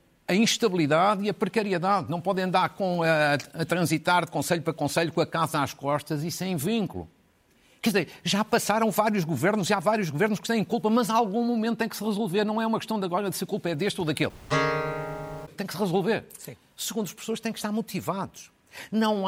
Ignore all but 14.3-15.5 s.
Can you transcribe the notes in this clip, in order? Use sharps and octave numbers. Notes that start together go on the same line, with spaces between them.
D3 D#3 C#4 D#4 G#4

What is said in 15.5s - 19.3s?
Tem que se resolver. Sim. Segundo, as pessoas têm que estar motivados. Não